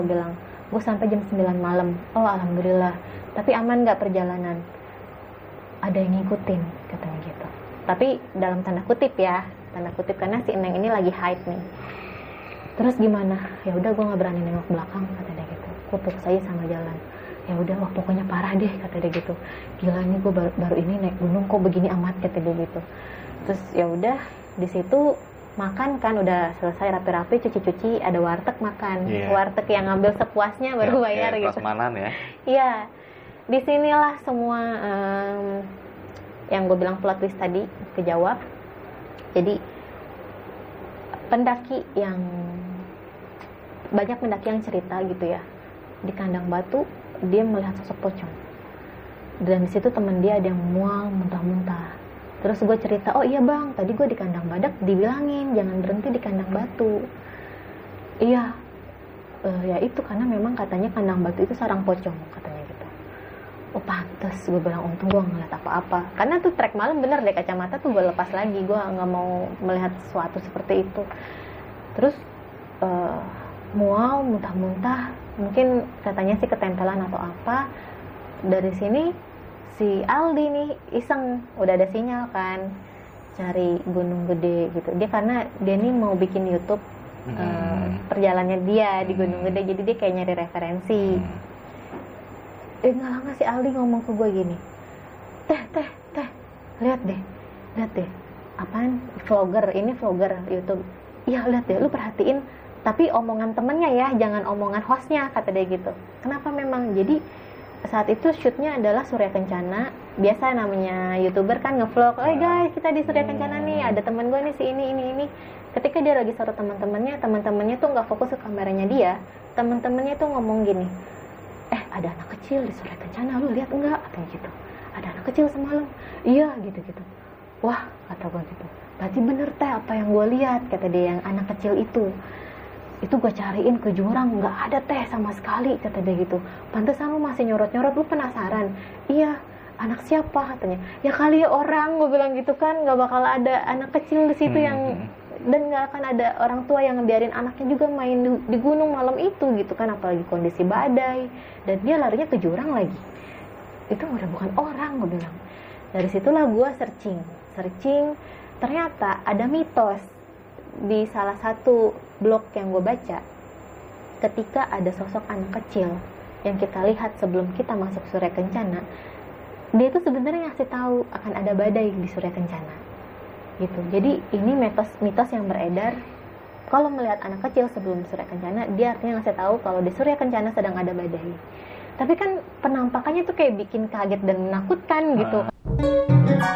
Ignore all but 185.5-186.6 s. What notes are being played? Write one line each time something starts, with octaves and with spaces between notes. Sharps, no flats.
G1 C2
D4 C#5
C3 F3 D4
D#3 F#3 C4 C#4
F#5 A#5 C#6 D6 F#6 G#6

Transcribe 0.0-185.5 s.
Gue bilang. Gue sampai jam 9 malam. Oh alhamdulillah. Tapi aman nggak perjalanan ada yang ngikutin katanya gitu. Tapi dalam tanda kutip ya tanda kutip karena si Neng ini lagi hide nih. Terus gimana? Ya udah gue nggak berani nengok belakang kata dia gitu. Gue fokus aja sama jalan. Ya udah wah pokoknya parah deh kata dia gitu. Gila ini gue baru, baru ini naik gunung kok begini amat kata dia gitu. Terus ya udah di situ makan kan udah selesai rapi-rapi cuci-cuci ada warteg makan. Iya. warteg yang ngambil sepuasnya baru Ya, bayar kayak gitu. prasmanan ya. Iya, di sinilah semua em, yang gue bilang plot twist tadi kejawab. Jadi pendaki yang banyak pendaki yang cerita gitu ya di kandang batu dia melihat sosok pocong. Dan di situ temen dia ada yang mual muntah-muntah. Terus gue cerita oh iya bang tadi gue di kandang badak dibilangin jangan berhenti di kandang batu. Iya Eh, ya itu karena memang katanya kandang batu itu sarang pocong katanya oh pantes. Gue bilang untung gue ngeliat apa-apa. Karena tuh trek malam bener deh kacamata tuh gue lepas lagi. Gue nggak mau melihat sesuatu seperti itu. Terus eh, mual muntah-muntah. Mungkin katanya sih ketempelan atau apa. Dari sini si Aldi nih iseng. Udah ada sinyal kan cari gunung gede gitu. Dia karena dia nih mau bikin YouTube eh, Hmm. perjalanannya dia di Gunung Hmm. Gede. Jadi dia kayak nyari referensi. Hmm. Eh nggak lama si Aldi ngomong ke gue gini. Teh teh teh lihat deh lihat deh. Apaan? Vlogger ini vlogger YouTube. Iya lihat deh lu perhatiin tapi omongan temennya ya jangan omongan hostnya kata dia gitu. Kenapa memang? Jadi saat itu shootnya adalah Surya Kencana. Biasa namanya youtuber kan ngevlog oh guys kita di Surya Kencana nih ada temen gue nih si ini ini ini. Ketika dia lagi suruh teman-temannya teman-temannya tuh nggak fokus ke kameranya dia teman-temannya tuh ngomong gini eh ada anak kecil di Surya Kencana lu lihat enggak? Atau gitu. Ada anak kecil semalam. Iya gitu gitu wah kata gue gitu. Berarti bener teh apa yang gue lihat kata dia yang anak kecil itu. Itu gue cariin ke jurang nggak ada teh sama sekali kata dia gitu. Pantesan lu masih nyorot nyorot lu penasaran. Iya anak siapa katanya. Ya kali ya orang gue bilang gitu kan nggak bakal ada anak kecil di situ Hmm, yang dan nggak akan ada orang tua yang ngebiarin anaknya juga main di, di gunung malam itu gitu kan. Apalagi kondisi badai dan dia larinya ke jurang lagi. Itu udah bukan orang gue bilang. Dari situlah gue searching searching. Ternyata ada mitos di salah satu blog yang gue baca. Ketika ada sosok anak kecil yang kita lihat sebelum kita masuk Surya Kencana dia itu sebenarnya ngasih tahu akan ada badai di Surya Kencana. Gitu. Jadi ini mitos mitos yang beredar kalau melihat anak kecil sebelum Surya Kencana dia artinya ngasih tahu kalau di Surya Kencana sedang ada badai. Tapi kan penampakannya tuh kayak bikin kaget dan menakutkan gitu Ah.